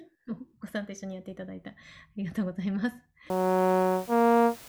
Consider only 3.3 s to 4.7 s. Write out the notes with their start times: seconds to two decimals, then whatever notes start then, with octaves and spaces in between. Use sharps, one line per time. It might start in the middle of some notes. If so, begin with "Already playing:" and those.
Already playing: F#3
4.10 A#3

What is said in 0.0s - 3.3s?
お子さんと一緒にやっていただいた。ありがとうございます。